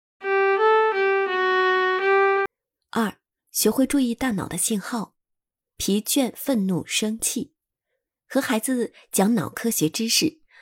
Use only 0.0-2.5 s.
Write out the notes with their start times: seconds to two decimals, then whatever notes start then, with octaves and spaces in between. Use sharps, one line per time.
0.23 G4
0.59 A4
0.94 G4
1.30 F#4
2.01 G4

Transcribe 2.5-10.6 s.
二，学会注意大脑的信号，疲倦、愤怒、生气，和孩子讲脑科学知识，